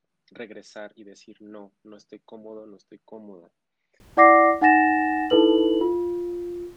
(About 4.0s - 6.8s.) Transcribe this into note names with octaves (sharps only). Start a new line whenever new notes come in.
E4 D5 F#5 D6 A#6 C7
D#4 F#5 G#5 A6 A#6 E7
D#4 E4 A4 B4 F#7
F4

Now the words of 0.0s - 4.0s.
regresar y decir, no, no estoy cómodo, no estoy cómoda.